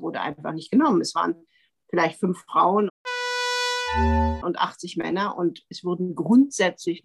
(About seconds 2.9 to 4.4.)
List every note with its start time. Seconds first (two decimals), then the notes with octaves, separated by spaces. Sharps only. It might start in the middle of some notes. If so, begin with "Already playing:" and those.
3.07 B4
3.88 D#2 A5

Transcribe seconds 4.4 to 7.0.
und 80 Männer und es wurden grundsätzlich